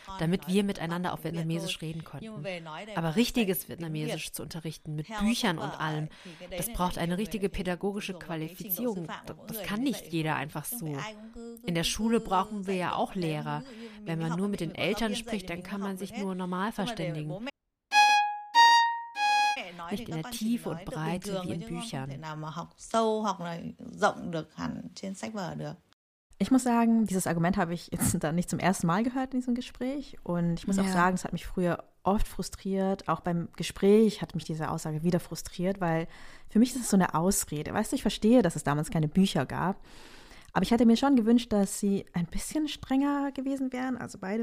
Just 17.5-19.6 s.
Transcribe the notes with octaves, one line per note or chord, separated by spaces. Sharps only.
G#5
A#5
G#5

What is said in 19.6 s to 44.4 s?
Nicht in der Tiefe und Breite wie in Büchern. Ich muss sagen, dieses Argument habe ich jetzt dann nicht zum ersten Mal gehört in diesem Gespräch. Und ich muss auch Ja. sagen, es hat mich früher oft frustriert. Auch beim Gespräch hat mich diese Aussage wieder frustriert, weil für mich ist es so eine Ausrede. Weißt du, ich verstehe, dass es damals keine Bücher gab. Aber ich hätte mir schon gewünscht, dass sie ein bisschen strenger gewesen wären, also beide